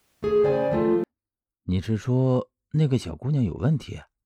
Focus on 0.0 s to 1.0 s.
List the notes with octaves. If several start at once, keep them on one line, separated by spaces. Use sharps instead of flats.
A3 G#4
C#3 C5 D5 G5 G#5
F3 A3 F4